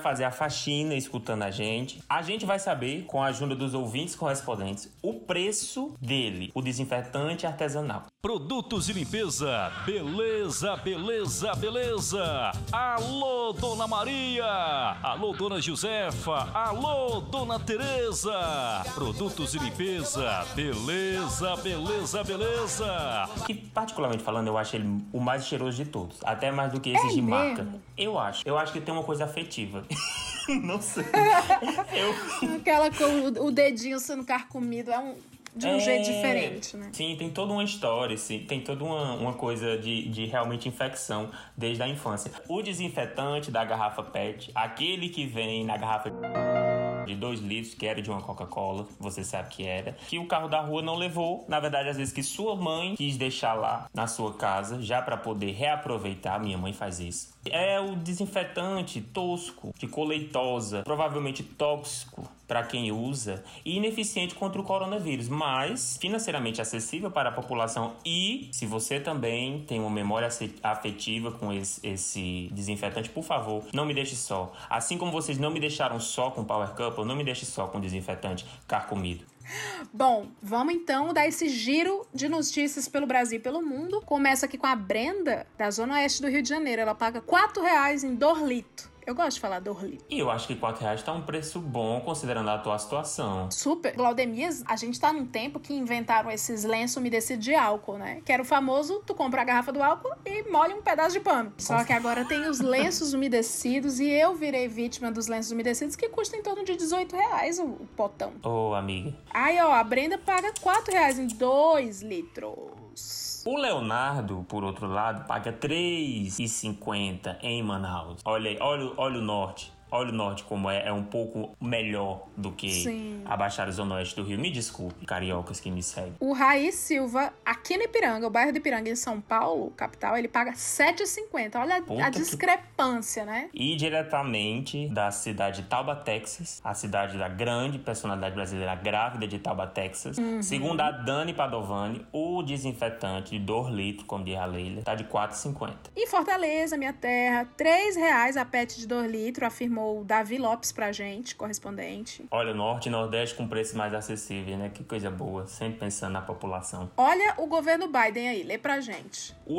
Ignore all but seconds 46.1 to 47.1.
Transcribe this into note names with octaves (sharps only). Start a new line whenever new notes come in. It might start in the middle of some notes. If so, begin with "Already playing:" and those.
Already playing: B1 B2 A#3
F5
B1 B2 A#3 D#5
F5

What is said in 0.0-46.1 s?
fazer a faxina escutando a gente, a gente vai saber, com a ajuda dos ouvintes correspondentes, o preço dele, o desinfetante artesanal. Produtos de limpeza, beleza, beleza, beleza. Alô, Dona Maria. Alô, Dona Josefa. Alô, Dona Teresa. Produtos de limpeza, beleza, beleza, beleza. Que, particularmente falando, eu acho ele o mais cheiroso de todos. Até mais do que esses É de marca. mesmo? Eu acho. Eu acho que tem uma coisa afetiva. não sei. eu... Aquela com o- dedinho sendo carcomido é um, de um É, jeito diferente, né? Sim, tem toda uma história, sim, tem toda uma, uma coisa de, de realmente infecção desde a infância. O desinfetante da garrafa PET, aquele que vem na garrafa